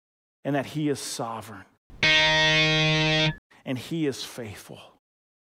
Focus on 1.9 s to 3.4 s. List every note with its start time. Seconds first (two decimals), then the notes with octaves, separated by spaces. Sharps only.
2.04 D#3 D#4